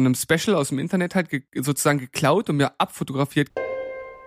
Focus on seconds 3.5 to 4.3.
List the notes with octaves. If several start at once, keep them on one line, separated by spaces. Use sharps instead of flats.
C5